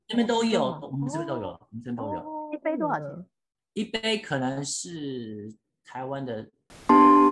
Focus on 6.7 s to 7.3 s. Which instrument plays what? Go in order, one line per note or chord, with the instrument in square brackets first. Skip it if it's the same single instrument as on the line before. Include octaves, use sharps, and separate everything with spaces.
[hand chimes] B3 D4 G4 A5 C6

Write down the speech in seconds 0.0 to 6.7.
这边都有，我们这边都有，我们这边都有。一杯多少钱？一杯可能是。台湾的